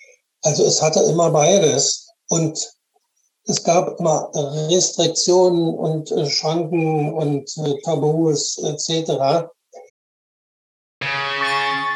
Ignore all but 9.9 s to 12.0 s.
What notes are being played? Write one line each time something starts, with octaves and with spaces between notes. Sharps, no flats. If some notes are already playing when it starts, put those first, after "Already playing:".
C#3
C#6 A6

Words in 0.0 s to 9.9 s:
Also es hatte immer beides und es gab immer Restriktionen und äh, Schranken und äh, Tabus etc.